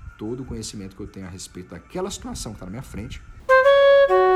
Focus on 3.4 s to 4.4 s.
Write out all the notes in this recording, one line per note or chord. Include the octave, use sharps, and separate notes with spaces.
C5
C#5
F#4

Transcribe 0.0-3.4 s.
todo o conhecimento que eu tenho a respeito daquela situação que está na minha frente,